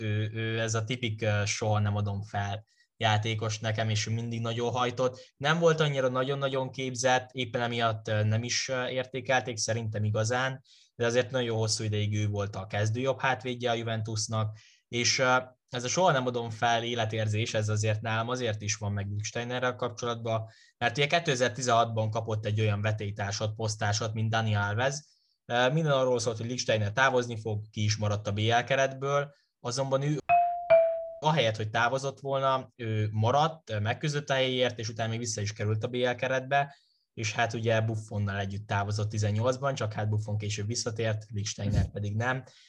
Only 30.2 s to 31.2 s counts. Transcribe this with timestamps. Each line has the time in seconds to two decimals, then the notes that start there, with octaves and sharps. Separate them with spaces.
30.29 F5
30.70 E5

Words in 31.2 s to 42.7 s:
ahelyett, hogy távozott volna, ő maradt, megküzdött a helyért, és utána még vissza is került a BL keretbe, és hát ugye Buffonnal együtt távozott 18-ban, csak hát Buffon később visszatért, Lichtsteiner pedig nem.